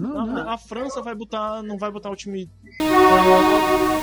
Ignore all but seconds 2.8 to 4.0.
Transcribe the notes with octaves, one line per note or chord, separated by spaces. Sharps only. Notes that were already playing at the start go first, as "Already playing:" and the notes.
Already playing: D#4
F#4
F#3
F#4
G#3
F#4
F#4